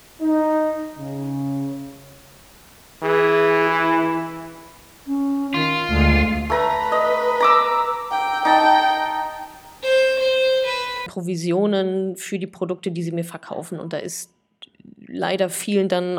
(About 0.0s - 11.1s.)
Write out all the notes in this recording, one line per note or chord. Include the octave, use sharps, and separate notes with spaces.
D#4
C#3
E3 G#4
E4
C#4
D#3 F4
D2 G#3
A3 B4 A#5
D#5
A#5 D6 E6
G5
D#4 G5 A5
C5
C5
B4